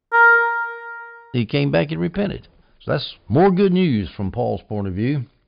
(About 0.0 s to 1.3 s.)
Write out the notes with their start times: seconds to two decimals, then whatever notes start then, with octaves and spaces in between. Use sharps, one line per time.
0.13 A#4